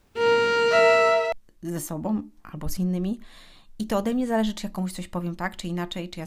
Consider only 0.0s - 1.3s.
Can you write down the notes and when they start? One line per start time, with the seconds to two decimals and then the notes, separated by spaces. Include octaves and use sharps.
0.18 A#4
0.72 E5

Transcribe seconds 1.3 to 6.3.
ze sobą albo z innymi. I to ode mnie zależy, czy ja komuś coś powiem tak, czy inaczej, czy ja